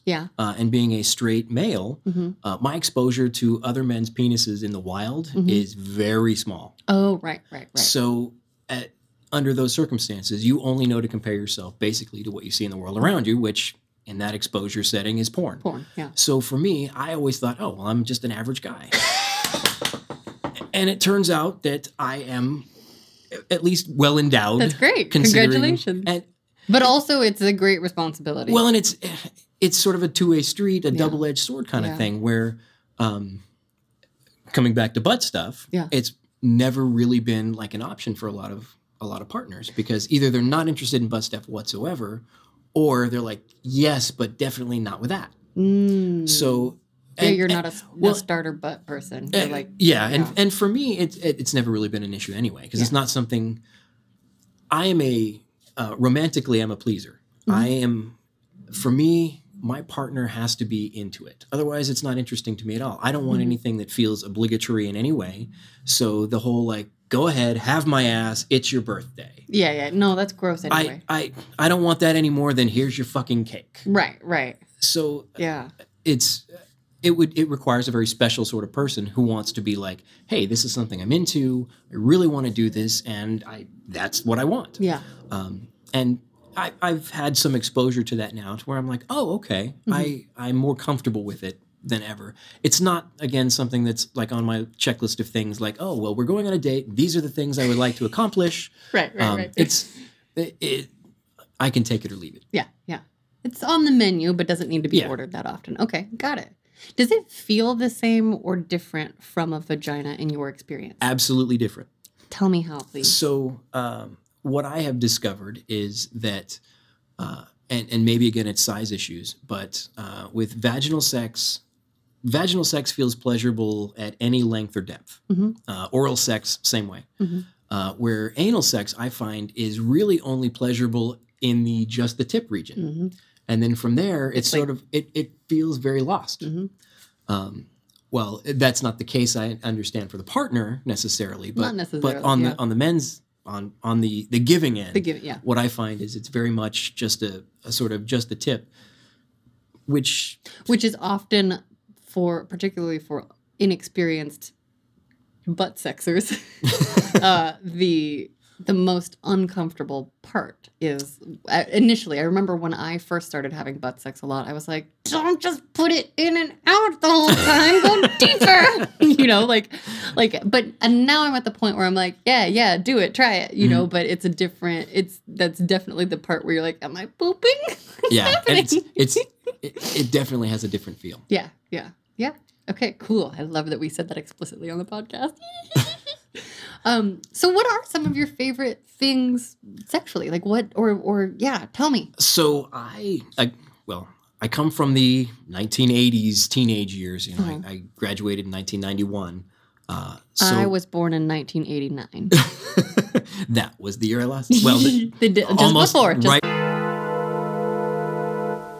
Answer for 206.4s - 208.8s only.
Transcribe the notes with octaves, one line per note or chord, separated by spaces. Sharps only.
D#3 G#3 F4 A4 B4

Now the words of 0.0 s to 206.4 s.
yeah. uh, and being a straight male, hmm uh, my exposure to other men's penises in the wild Mhm. is very small. Oh. Right. Right. Right. So at, under those circumstances, you only know to compare yourself basically to what you see in the world around you, which in that exposure setting is porn. Porn. Yeah. So for me, I always thought, oh, well, I'm just an average guy. and it turns out that I am at least well endowed. That's great. Congratulations. And, But also, it's a great responsibility. well, and it's it's sort of a two way street, a Yeah. double edged sword kind Yeah. of thing. Where, um, coming back to butt stuff, Yeah. it's never really been like an option for a lot of a lot of partners because either they're not interested in butt stuff whatsoever, or they're like, yes, but definitely not with that. Mm. So. yeah, and- you're and- not a, s- a well, starter butt person. You're like, yeah, and yeah. and for me, it's it, it's never really been an issue anyway because it's not something. I am a uh, romantically, I'm a pleaser. Mhm. I am, for me, my partner has to be into it. Otherwise, it's not interesting to me at all. I don't want Mhm. anything that feels obligatory in any way. So the whole like, go ahead, have my ass. It's your birthday. yeah, yeah. No, that's gross anyway. I, I I don't want that anymore. Then here's your fucking cake. right, right. So Yeah. it's it would it requires a very special sort of person who wants to be like hey this is something i'm into i really want to do this and i that's what i want Yeah. um, and I, i've had some exposure to that now to where i'm like oh okay i i'm more comfortable with it than ever it's not again something that's like on my checklist of things like oh well we're going on a date these are the things i would like to accomplish Right, right, um, right. it's it, it i can take it or leave it yeah, yeah. It's on the menu, but doesn't need to be Yeah. ordered that often. Okay, got it. Does it feel the same or different from a vagina in your experience? absolutely different Tell me how, please. So, um, what I have discovered is that, uh, and, and maybe again it's size issues, but uh, with vaginal sex, vaginal sex feels pleasurable at any length or depth. Mhm. Uh, oral sex, same way. Mhm. Uh, where anal sex, I find, is really only pleasurable in the just the tip region, Mhm, and then from there, it's, It's sort of it it feels very lost. mhm. Um, well, that's not the case. I understand for the partner necessarily, but necessarily, but on yeah. the on the men's on on the the giving end, The give, yeah. what I find is it's very much just a, a sort of just the tip, which Which is often for, particularly for inexperienced butt sexers, uh, the the most uncomfortable part is uh, initially. I remember when I first started having butt sex a lot. I was like, "Don't just put it in and out the whole time. Go deeper." you know, like, like. But and now I'm at the point where I'm like, "Yeah, yeah, do it, try it." You know, but it's a different. It's that's definitely the part where you're like, "Am I pooping?" Yeah, and it's it's it, it definitely has a different feel. Yeah, yeah, yeah. Okay, cool. I love that we said that explicitly on the podcast. um, so what are some of your favorite things sexually? Like what or or yeah, tell me. So I, I well, I come from the 1980s teenage years. You know, Mhm. I, I graduated in 1991. Uh, so I was born in 1989. that was the year I lost. Well, the, The just almost before, just right